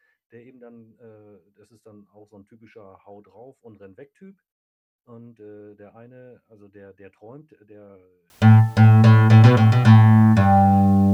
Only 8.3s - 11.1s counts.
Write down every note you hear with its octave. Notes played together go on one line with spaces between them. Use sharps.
A2
A2
A2
A2
B2
A2
B2
A2
G2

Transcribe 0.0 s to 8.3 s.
der eben dann, äh, das ist dann auch so ein typischer Hau drauf und renn weg Typ. Und äh, der eine, also der, der träumt, der